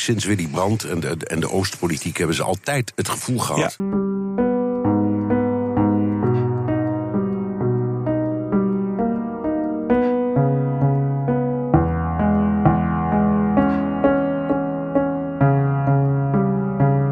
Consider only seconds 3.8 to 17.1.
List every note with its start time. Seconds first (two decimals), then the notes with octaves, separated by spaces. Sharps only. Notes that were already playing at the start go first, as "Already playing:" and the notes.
Already playing: G3
3.93 G3
4.38 B3
4.85 G#2
5.30 B3
5.77 G#2
6.23 B2
6.68 D#4
7.14 G3
7.60 B2
8.06 D#4
8.52 G3
8.99 A#3
9.44 D#4
9.90 B3
10.36 C#3
10.82 C#3
11.28 B3
11.74 E2
12.19 G#3
12.66 E2
13.12 G#3
13.57 C#4
14.04 C#4
14.50 C#4
14.95 C#4
15.41 C#3
15.87 C#3
16.34 G3
16.80 C#3